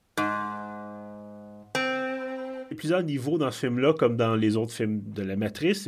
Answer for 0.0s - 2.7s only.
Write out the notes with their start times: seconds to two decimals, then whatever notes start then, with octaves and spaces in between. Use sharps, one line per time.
0.17 G#2
1.75 C4